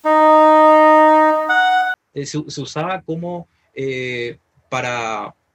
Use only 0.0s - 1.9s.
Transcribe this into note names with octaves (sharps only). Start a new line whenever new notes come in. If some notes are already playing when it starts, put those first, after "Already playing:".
D#4
F#5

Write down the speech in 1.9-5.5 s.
eh, se, usaba como eh, para